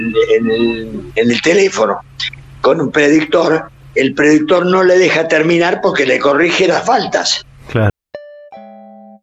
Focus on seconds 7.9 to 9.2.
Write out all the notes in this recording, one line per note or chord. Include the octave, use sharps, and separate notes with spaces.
D5
G#3 C#5 E5 G5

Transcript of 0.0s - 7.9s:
el teléfono con un predictor, el predictor no le deja terminar porque le corrige las faltas